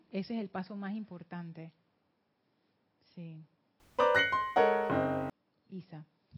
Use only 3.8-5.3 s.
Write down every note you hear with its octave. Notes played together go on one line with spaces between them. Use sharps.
B4 C5 D5 A#5 D6
F#6 A#6 C7 C#7 F#7
C6
G#3 A4 A#4 C#5 F#5
F#1 C4 D#4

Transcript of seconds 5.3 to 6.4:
Isa.